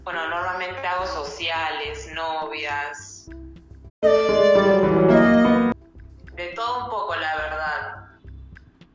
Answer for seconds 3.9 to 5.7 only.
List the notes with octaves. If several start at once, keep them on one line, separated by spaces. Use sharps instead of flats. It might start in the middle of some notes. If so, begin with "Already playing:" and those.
A3 D5 D#5
G#3
G3
F#3
E3
F#3
A#3 D#5 E5
A#3
B3